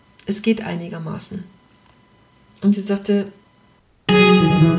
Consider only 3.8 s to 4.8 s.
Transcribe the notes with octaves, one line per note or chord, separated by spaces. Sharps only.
F#3 G#4
E3
D#3
E3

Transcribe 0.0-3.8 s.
Es geht einigermaßen. Und sie sagte,